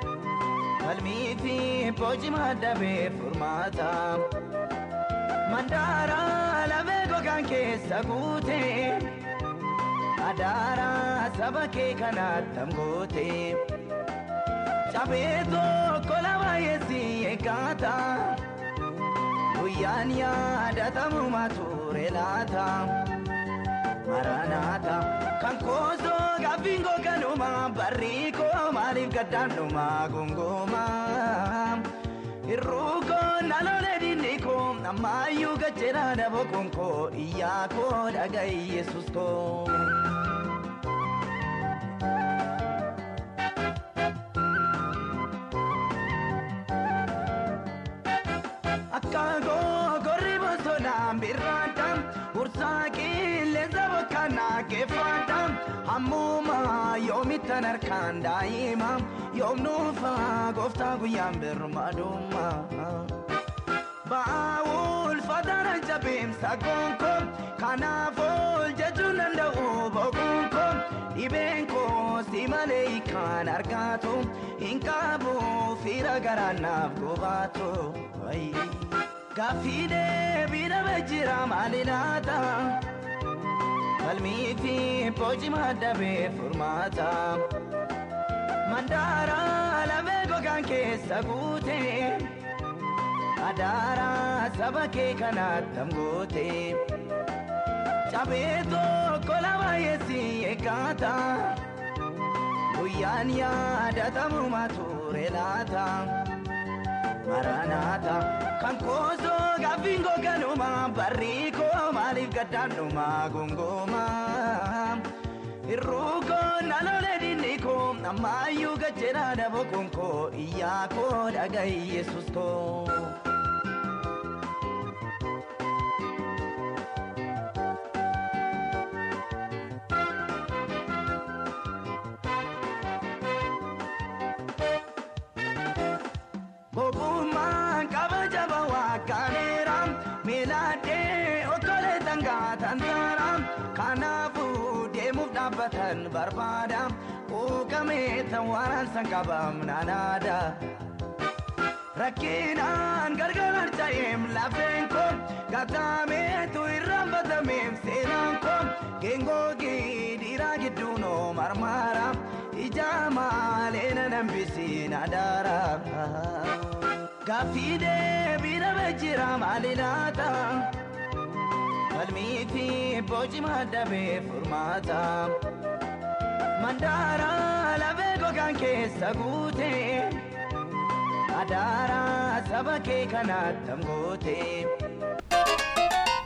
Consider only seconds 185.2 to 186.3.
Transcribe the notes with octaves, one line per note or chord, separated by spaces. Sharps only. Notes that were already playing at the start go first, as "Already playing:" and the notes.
F4 C5 D5
E4 G#4 C#5 D5
D#4 C#5 G#5 C#6
F4 E5 D#6
F#4 F#5 A5
B4 C5 A#5 C6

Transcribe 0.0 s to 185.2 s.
Falmii fi boojii dhabee furmaata. Mandaara lafee gogaan keessa guute. Adaara saba kee kanaatti amgoote. Cabee tokko lama yeessi eeggaata. Guyyaan yaadatamu mature laata. Maranaata kan koosoo gaaffiin kanuma barrii koo maaliif gaddaanuma gongooma. Hir'uu koo nalolee dinni koo ammayyuu gajjera dhaboo konkoo iyyaa koo dhaga'i yesus koo. Hammuma yoomittan harkaan daa'ima yoom nuufaa gooftaa guyyaan birmadummaa. Ba'aa ulfaataan jabeemsa gonkoon kanaaf ol jechuun danda'u boqonkoon dhibeen koo si malee kan argaatu hin qabu fiira garaanaaf gobaatu. Gaaffii deebii dhabee jira maali laata? Falmii fi boci maddabee furmaata. Mandaara lamee gogaan keessa guute. Adaara saba kee kanaatti goote. Cabee tokko lama yeessi eeggata. Guyyaan yaadatamu mature laata. Maranaata kan koosoo gaaffiin kanuma barrii koo maaliif gaddaanuma gongooma. Hir'uu koo nalolee dinni koo ammayyuu gajjera dhaboo konkoo iyyaa koo dhaga'i yesus koo. Okolee sangaa tansaara kanaafuu deemuuf dhaabbatan barbaada quuqamee tan waraansan qabam naanaada. Rakkinaan gargar harca'eem lafeen koo gataameetu irraan batameem seenaan koo geengoogi dhiiraa gidduun marmaara ija maalee na nambisiin adaara. Gaaffii deebii dhabee jira maali laata? Falmii fi boci maddabee furmaata. Mandaara lafee gogaan keessa guute. Adaara saba kee kanaatti goote.